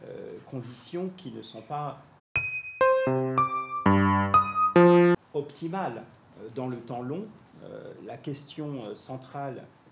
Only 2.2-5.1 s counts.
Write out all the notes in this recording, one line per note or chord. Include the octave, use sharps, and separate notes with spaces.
D#7
C5
C3
D6
G2
D#6
F3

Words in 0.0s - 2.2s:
conditions qui ne sont pas